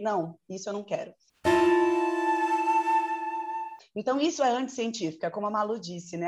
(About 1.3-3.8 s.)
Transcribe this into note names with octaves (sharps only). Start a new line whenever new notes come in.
E4 F4 D#5 A5